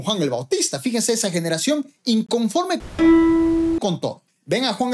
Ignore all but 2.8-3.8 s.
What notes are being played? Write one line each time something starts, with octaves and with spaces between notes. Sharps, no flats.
E4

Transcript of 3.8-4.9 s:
con todo. Ven a Juan